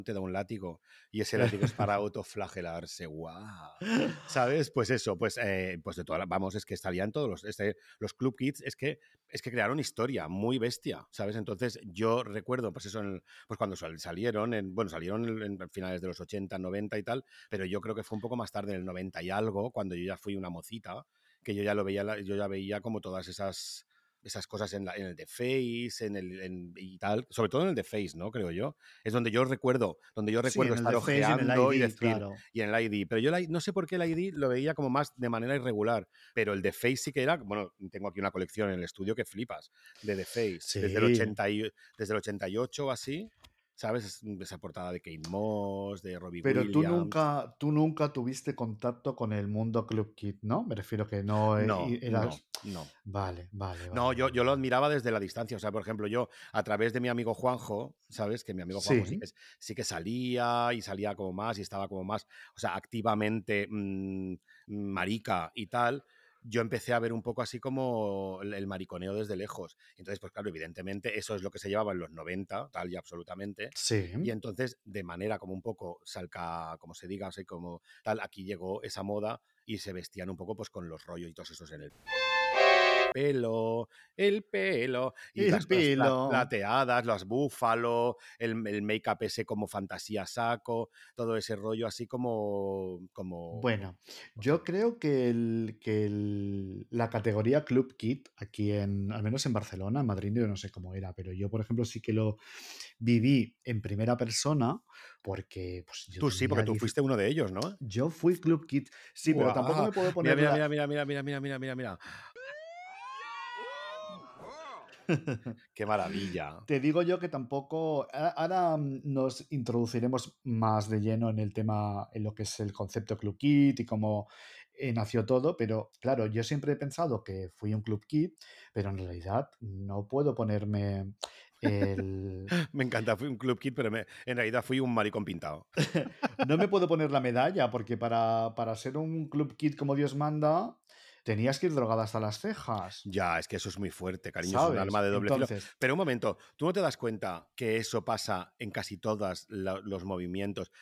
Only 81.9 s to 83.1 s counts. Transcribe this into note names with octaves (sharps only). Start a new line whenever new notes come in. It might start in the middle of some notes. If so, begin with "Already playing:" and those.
C5 A5
F#4 G4 C5 C#5 D#5 E5